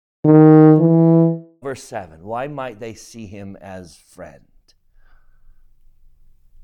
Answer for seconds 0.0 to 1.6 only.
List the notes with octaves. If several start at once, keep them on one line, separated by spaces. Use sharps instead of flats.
D#3
E3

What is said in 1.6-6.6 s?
verse 7? Why might they see him as friend?